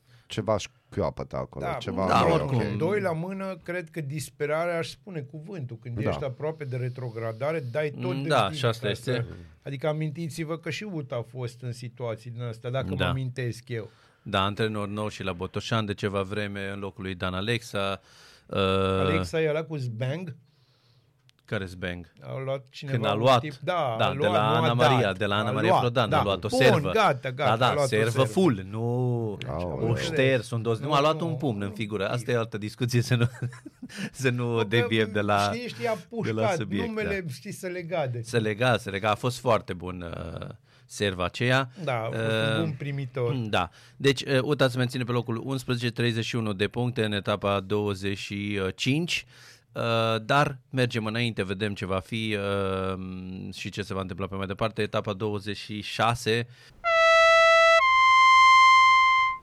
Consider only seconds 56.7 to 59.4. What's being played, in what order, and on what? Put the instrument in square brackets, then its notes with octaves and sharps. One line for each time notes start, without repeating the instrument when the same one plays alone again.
[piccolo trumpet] E5
C6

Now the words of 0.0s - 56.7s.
ceva șchioapătă acolo, Da, ceva da, nu e oricum. ok. Doi la mână, cred că disperarea aș spune cuvântul. Când Da. ești aproape de retrogradare, dai tot de Da, tine și asta ca este. Să... Adică amintiți-vă că și UTA a fost în situații din astea, dacă Da. mă amintesc eu. Da, antrenor nou și la Botoșan de ceva vreme în locul lui Dan Alexa. Uh, Alexa e ăla cu Zbang, care Bang? a luat cineva Când a un luat, tip, da, da a de luat, la nu a Ana Maria, dat. de la Ana A Maria luat, Prodan, da. a luat o Bun, servă. gata, gata, da, a da, luat o servă servă. full, nu Aoleu. un șters, un dos, nu, Nu, a luat nu, un pumn în nu. figură. Asta e altă discuție, să nu, să nu deviem de la, Știi, știi, a de la pușcat, subiect. numele, da. știi, să legade. Se lega, se lega, a fost foarte bun uh, serva aceea. Da, a fost Uh, un bun primitor. Da. Deci, uh, UTA se menține pe locul 11, 31 de puncte în etapa 25. Uh, dar mergem înainte, vedem ce va fi uh, și ce se va întâmpla pe mai departe. Etapa 26